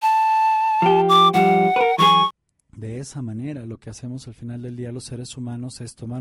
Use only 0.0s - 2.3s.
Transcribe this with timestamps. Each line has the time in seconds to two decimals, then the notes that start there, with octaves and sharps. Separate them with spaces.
0.02 A5
0.82 F3 G4
1.09 D6
1.34 G2 F3 G3 F#5
1.76 A#4 B4
1.98 E3 F#3 G#4 C#6